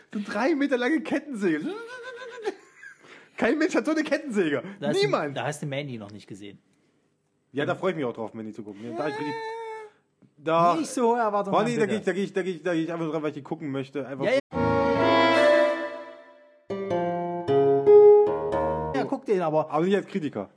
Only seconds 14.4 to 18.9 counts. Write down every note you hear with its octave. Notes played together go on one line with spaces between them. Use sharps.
E2 A2 C#4 A#4
C4 E4 F4 G#4
D5
G3
F3
C#3
G#4
D#2
D#2